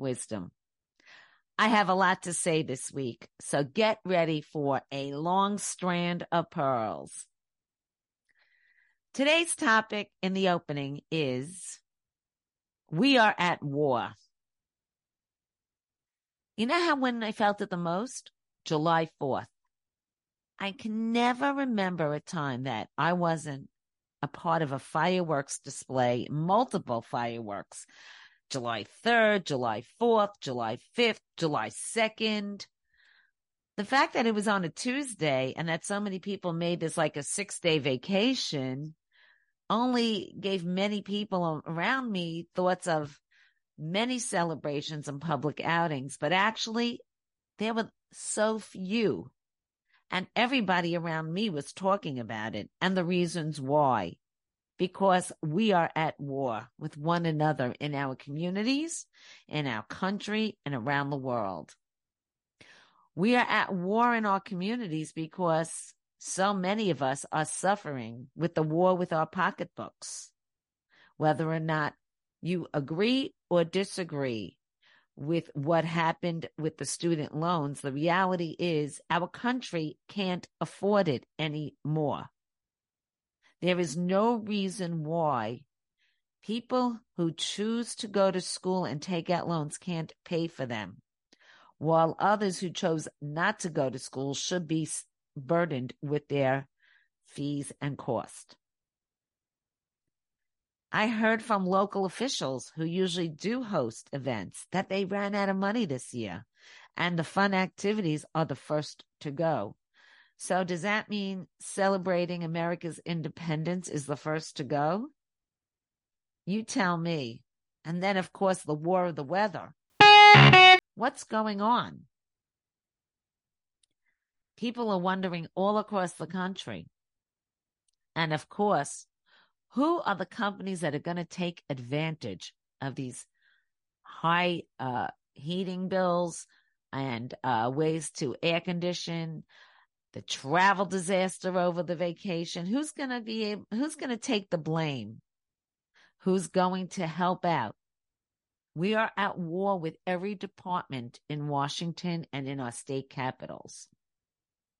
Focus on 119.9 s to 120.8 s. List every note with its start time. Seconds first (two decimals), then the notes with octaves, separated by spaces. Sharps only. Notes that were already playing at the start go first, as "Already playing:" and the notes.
120.01 G#4
120.34 C#2
120.53 F#4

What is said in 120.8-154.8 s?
What's going on? People are wondering all across the country. And of course, who are the companies that are going to take advantage of these high uh, heating bills and uh, ways to air condition, the travel disaster over the vacation? Who's going to be able, who's going to take the blame? Who's going to help out? We are at war with every department in Washington and in our state capitals.